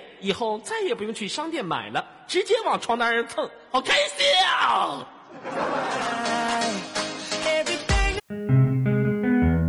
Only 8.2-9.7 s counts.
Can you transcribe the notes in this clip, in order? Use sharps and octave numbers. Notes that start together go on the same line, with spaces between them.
G#3
C3
C3
G#3
G#3
B3
E2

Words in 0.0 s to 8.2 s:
以后再也不用去商店买了，直接往床单上蹭，好开心啊！